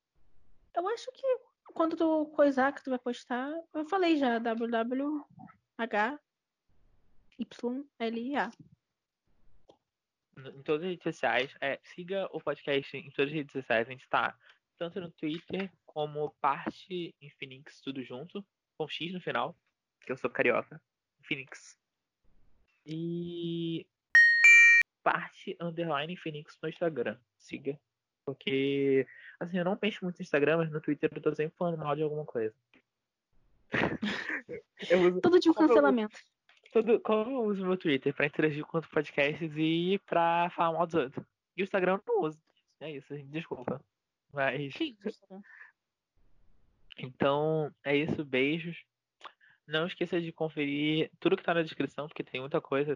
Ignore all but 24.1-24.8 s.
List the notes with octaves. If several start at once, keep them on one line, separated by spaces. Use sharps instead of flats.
A#6
D7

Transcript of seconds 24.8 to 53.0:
parte underline Phoenix no Instagram. Siga. Porque, assim, eu não penso muito no Instagram, mas no Twitter eu tô sempre falando mal de alguma coisa. uso, Todo de um cancelamento. Todo, como eu uso meu Twitter pra interagir com outros podcasts e pra falar mal dos outros. E o Instagram eu não uso. É isso, gente, desculpa. Mas. Então, é isso. Beijos. Não esqueça de conferir tudo que está na descrição, porque tem muita coisa.